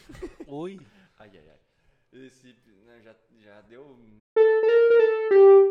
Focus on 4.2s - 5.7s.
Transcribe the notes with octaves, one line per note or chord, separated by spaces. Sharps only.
A4
A4
A#4
A#4
A4
G4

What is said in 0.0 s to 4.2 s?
Oi. Ai, ai, ai. Esse, né, já, já deu,